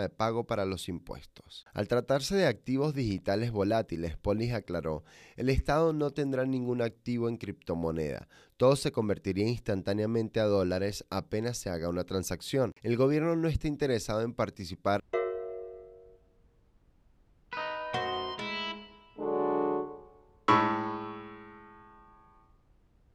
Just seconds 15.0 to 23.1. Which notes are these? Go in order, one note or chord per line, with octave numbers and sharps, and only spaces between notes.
F#4 G#4 A#4 C#5 E5 F5
D#4 B4
F#2 F#4 C5 C6
G#3 E4
D3 F#3 G#3 D4 F#4 A4
A2 G#3 B5 C#6 E6